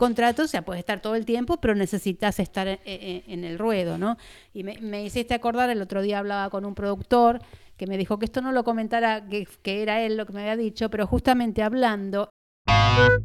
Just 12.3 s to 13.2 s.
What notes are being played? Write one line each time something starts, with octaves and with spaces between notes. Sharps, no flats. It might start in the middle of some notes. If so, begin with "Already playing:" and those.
G#1 B2 F5
B4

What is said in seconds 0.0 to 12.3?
contratos, o sea, puedes estar todo el tiempo, pero necesitas estar en, en el ruedo, ¿no? Y me, hiciste acordar, el otro día hablaba con un productor que me dijo que esto no lo comentara, que, que era él lo que me había dicho, pero justamente hablando